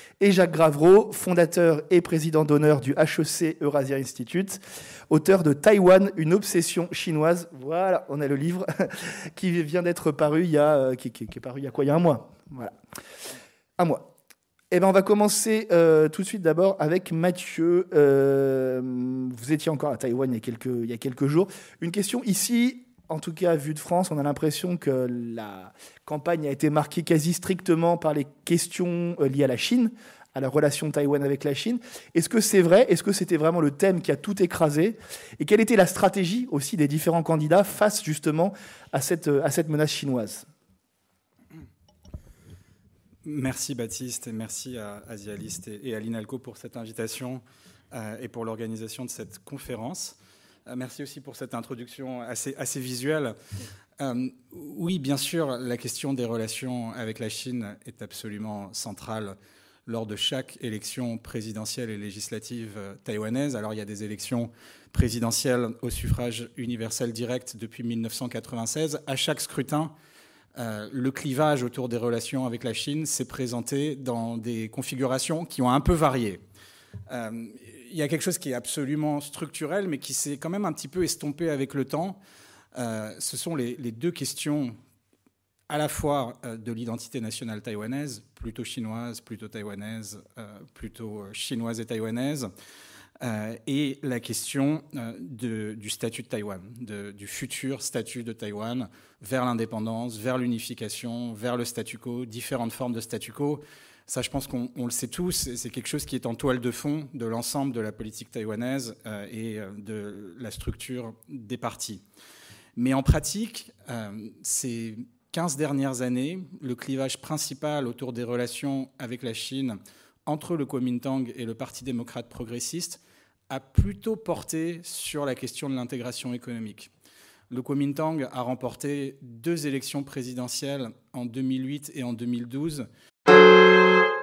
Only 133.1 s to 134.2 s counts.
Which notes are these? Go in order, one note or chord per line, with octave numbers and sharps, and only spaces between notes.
F#3 G#4 A4 C5